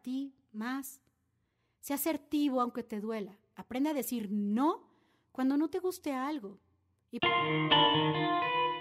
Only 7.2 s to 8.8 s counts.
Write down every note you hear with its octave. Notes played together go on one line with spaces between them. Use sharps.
F4 A#4 C6
D#3
D4 F4 A#4 A5 B5
D#3
F4
B4